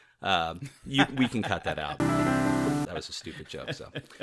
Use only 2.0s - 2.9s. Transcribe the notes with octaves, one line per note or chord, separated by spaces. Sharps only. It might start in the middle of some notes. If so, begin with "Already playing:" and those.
Already playing: C2 C3 E3 D4
E4
D4
C4
D4
D3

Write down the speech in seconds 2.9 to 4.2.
That was a stupid joke. So,